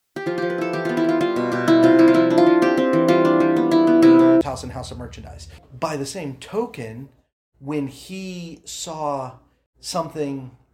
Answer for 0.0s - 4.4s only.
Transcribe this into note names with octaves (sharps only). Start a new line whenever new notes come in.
G4
F3 F4
F3 G4
B4
E4 A4
E3 G4
B3 F4
E4
B3 F4
G3 F4
B2
B2 G4
G3 E4
C3 F4
G3 E4
F4
F3 E4
D4
F4
F3
C4 G4
C4
E3
G3 F4
D4
G3
B3
E4
B3
C3 E4
C3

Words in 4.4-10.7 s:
house an house of merchandise. By the same token, when he saw something